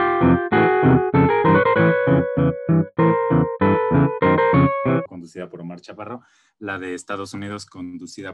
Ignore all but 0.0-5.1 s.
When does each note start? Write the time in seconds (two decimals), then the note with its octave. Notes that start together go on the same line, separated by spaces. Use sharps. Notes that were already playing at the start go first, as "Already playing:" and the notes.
Already playing: F4 G4
0.21 F2 C3 E3
0.52 A2 E3 F#4 G#4
0.83 E2 C3 D#3
1.14 F2 C#3 A4
1.29 G#4 A#4
1.44 G2 E3 A#4 C5
1.54 B4 C#5
1.65 A#4 C5
1.76 A2 E3 B4 C#5
2.07 F2 C#3 E3
2.37 E2 C#3 E3
2.69 G2 E3
2.99 A2 E3 A#4 C5
3.30 E2 C#3 E3
3.61 G2 E3 A4 B4
3.91 E2 C#3 E3
4.22 F#2 D#3 A#4 C5
4.38 A#4 C5
4.53 F2 C#3 C#5
4.86 C3 E3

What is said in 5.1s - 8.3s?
conducida por Omar Chaparro, la de Estados Unidos conducida